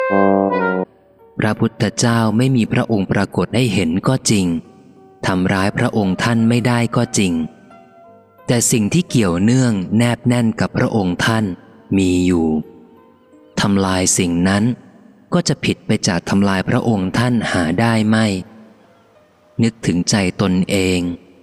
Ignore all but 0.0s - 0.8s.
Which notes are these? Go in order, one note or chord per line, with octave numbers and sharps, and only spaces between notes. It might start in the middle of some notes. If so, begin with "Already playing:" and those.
Already playing: C5
G2
F#2 B4
A#4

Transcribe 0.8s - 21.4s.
พระพุทธเจ้าไม่มีพระองค์ปรากฏให้เห็นก็จริงทำร้ายพระองค์ท่านไม่ได้ก็จริงแต่สิ่งที่เกี่ยวเนื่องแนบแน่นกับพระองค์ท่านมีอยู่ทำลายสิ่งนั้นก็จะผิดไปจากทำลายพระองค์ท่านหาได้ไม่นึกถึงใจตนเอง